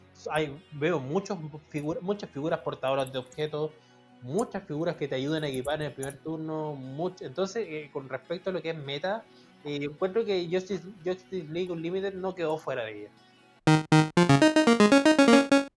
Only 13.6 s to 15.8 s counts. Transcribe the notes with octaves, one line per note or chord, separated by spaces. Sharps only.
D#3
D#3
F3
C#3
D#4
D#4
A#3
G#3
C#4
D#4
C#4
A#3
C#4
C#4